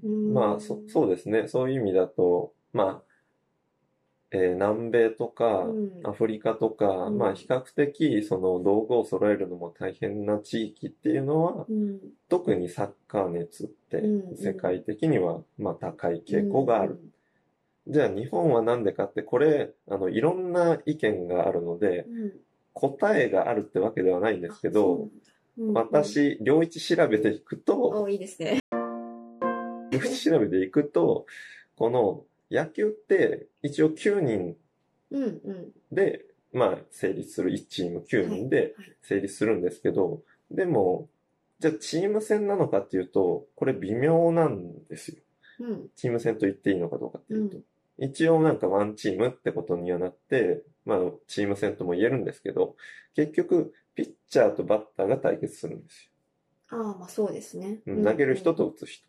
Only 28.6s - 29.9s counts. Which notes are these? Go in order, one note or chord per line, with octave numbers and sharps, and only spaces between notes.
A#3 F4 D5
A#3 F4 C5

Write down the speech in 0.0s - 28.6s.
うんまあ、そ、そうですね。そういう意味だと、まあ、えー南米とか、うんアフリカとか、うんまあ、比較的、その道具を揃えるのも大変な地域っていうのは、うん。特にサッカー熱ってうん、世界的には、まあ、高い傾向がある。うんじゃあ、日本はなんでかって、これ、あの、いろんな意見があるので、うん。答えがあるってわけではないんですけど、私、両一調べていくうん、と、おいいですね。